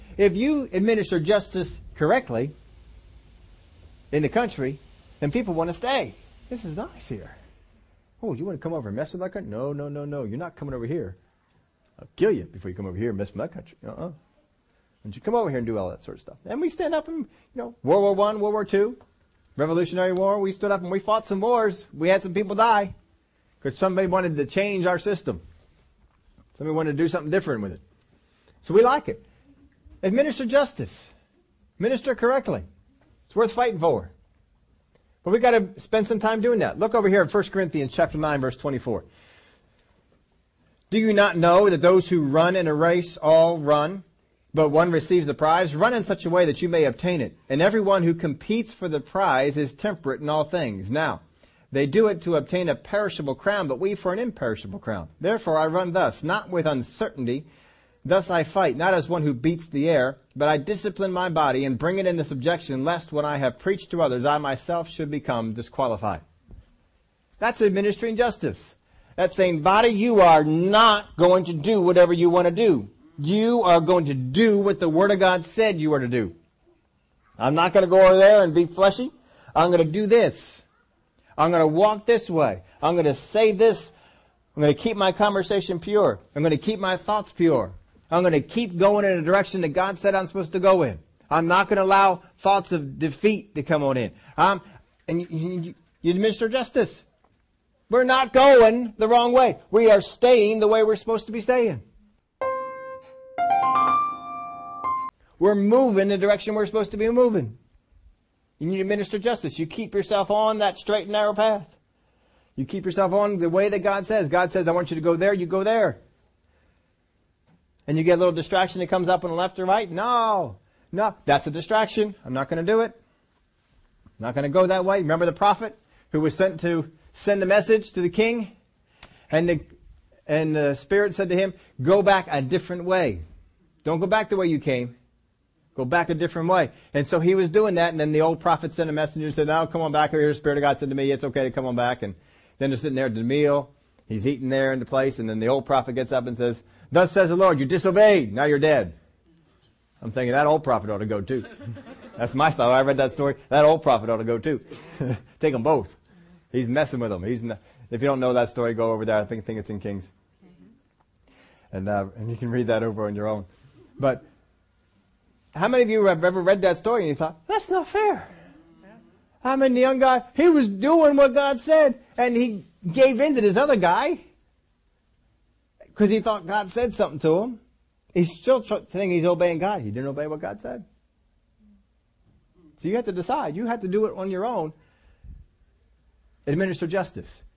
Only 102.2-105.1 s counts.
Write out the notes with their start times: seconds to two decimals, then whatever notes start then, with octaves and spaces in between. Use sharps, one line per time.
102.41 C5
103.38 F5
103.50 G5
103.63 C6
103.75 D6
103.87 D6
104.84 C6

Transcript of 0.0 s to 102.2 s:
If you administer justice correctly, in the country, and people want to stay. This is nice here. Oh, you want to come over and mess with our country? No, no, no, no. You're not coming over here. I'll kill you before you come over here and mess with my country. Uh-uh. Don't you come over here and do all that sort of stuff. And we stand up and, you know, World War One, World War Two, Revolutionary War, we stood up and we fought some wars. We had some people die. Because somebody wanted to change our system. Somebody wanted to do something different with it. So we like it. Administer justice. Minister correctly. It's worth fighting for. But we gotta spend some time doing that. Look over here at 1 Corinthians chapter 9 verse 24. Do you not know that those who run in a race all run, but one receives the prize? Run in such a way that you may obtain it. And everyone who competes for the prize is temperate in all things. Now, they do it to obtain a perishable crown, but we for an imperishable crown. Therefore I run thus, not with uncertainty, Thus I fight, not as one who beats the air, but I discipline my body and bring it into subjection, lest when I have preached to others, I myself should become disqualified. That's administering justice. That's saying, body, you are not going to do whatever you want to do. You are going to do what the Word of God said you are to do. I'm not going to go over there and be fleshy. I'm going to do this. I'm going to walk this way. I'm going to say this. I'm going to keep my conversation pure. I'm going to keep my thoughts pure. I'm going to keep going in a direction that God said I'm supposed to go in. I'm not going to allow thoughts of defeat to come on in. Um, and you, you, you administer justice. We're not going the wrong way. We are staying the way we're supposed to be staying.